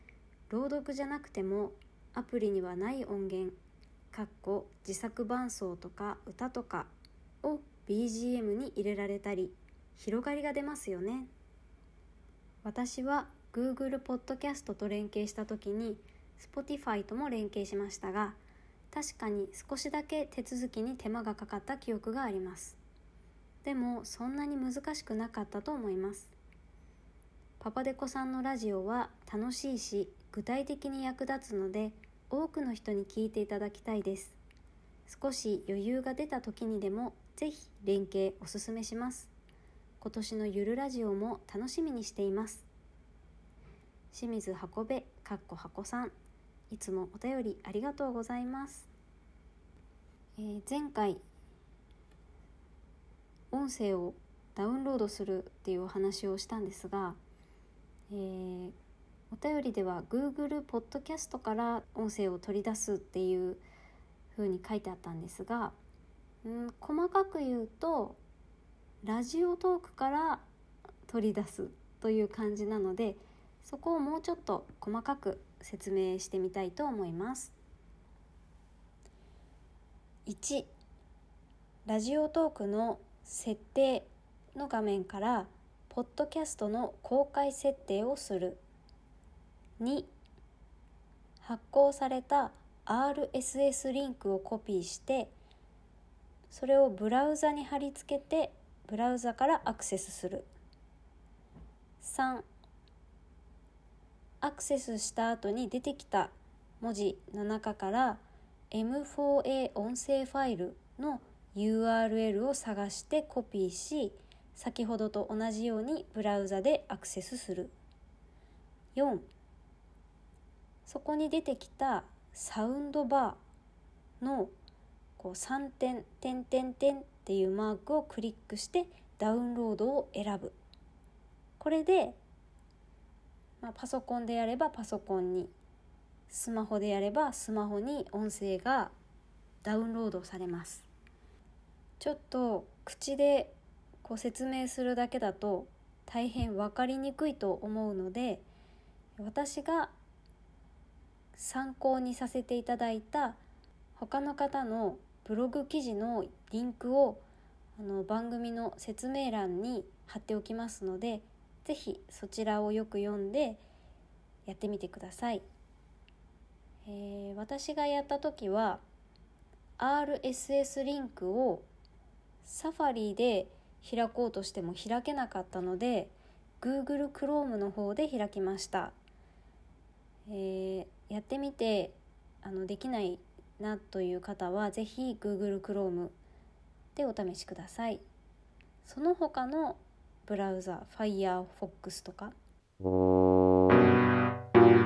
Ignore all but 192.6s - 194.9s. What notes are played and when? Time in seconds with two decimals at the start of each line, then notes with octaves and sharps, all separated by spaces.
192.82 F#2
193.70 G2 B2
194.55 G2 A#2 F4 F#4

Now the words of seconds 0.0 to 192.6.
朗読じゃなくてもアプリにはない音源かっこ自作伴奏とか歌とか を BGM に入れられたり 広がりが出ますよね。私は Google ポッドキャストと連携した時に Spotify とも連携しましたが 確かに少しだけ手続きに手間がかかった記憶があります。でもそんなに難しくなかったと思います。パパデコさんのラジオは楽しいし具体的に役立つので多くの人に聞いていただきたいです。少し余裕が出た時にでもぜひ連携おすすめします。今年のゆるラジオも楽しみにしています。清水箱部かっこ箱さん。いつもお便りありがとうございます、えー、前回音声をダウンロードするっていうお話をしたんですが、えー、お便りでは Google ポッドキャストから音声を取り出すっていう 風に書いてあったんですが、うん、細かく言うとラジオトークから取り出すという感じなのでそこをもうちょっと細かく説明してみたいと思います。1ラジオトークの設定の画面からポッドキャストの公開設定をする2発行された RSS リンクをコピーして それをブラウザに貼り付けてブラウザからアクセスする3アクセスした後に出てきた文字の中から M4A 音声ファイルの URL を探してコピーし 先ほどと同じようにブラウザでアクセスする。4そこに出てきたサウンドバーの こう3点点点点っていうマークをクリックして ダウンロードを選ぶ。これでまあ、パソコンでやればパソコンにスマホでやればスマホに音声がダウンロードされます。ちょっと口でこう説明するだけだと大変分かりにくいと思うので私が参考にさせていただいた他の方のブログ記事のリンクをあの番組の説明欄に貼っておきますので是非そちらをよく読んでやってみてください。えー、私がやった時は RSS リンクを サファリで開こうとしても開けなかったので Google Chrome の方で開きました。えー、やってみてあのできない なという方は是非 Google Chrome でお試しください。その他の ブラウザ Firefox とか